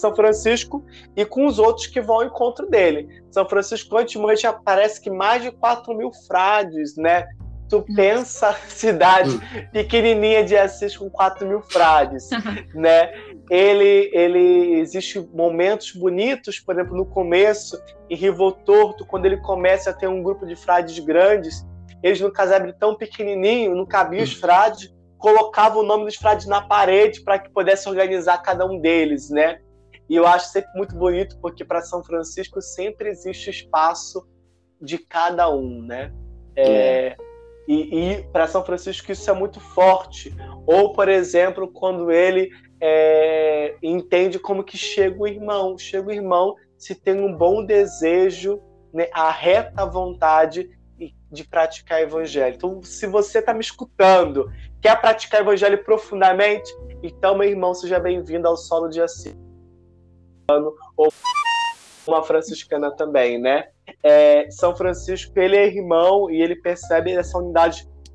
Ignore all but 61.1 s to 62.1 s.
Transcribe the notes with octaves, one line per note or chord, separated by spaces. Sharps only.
B5
D6
A#5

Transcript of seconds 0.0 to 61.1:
em São Francisco e com os outros que vão ao encontro dele. São Francisco, antes de morrer, já parece que mais de 4 mil frades, né? Tu pensa cidade hum. pequenininha de Assis com 4 mil frades, né? Ele, ele existe momentos bonitos, por exemplo, no começo, em Rivo Torto, quando ele começa a ter um grupo de frades grandes, eles no casebre tão pequenininho, não cabiam os hum. frades, colocava o nome dos frades na parede para que pudesse organizar cada um deles, né? E eu acho sempre muito bonito porque para São Francisco sempre existe espaço de cada um, né? É. E, e para São Francisco isso é muito forte. Ou, por exemplo, quando ele é, entende como que chega o irmão. Chega o irmão se tem um bom desejo, né, a reta vontade de praticar evangelho. Então, se você está me escutando, quer praticar evangelho profundamente, então, meu irmão, seja bem-vindo ao solo de Assis ou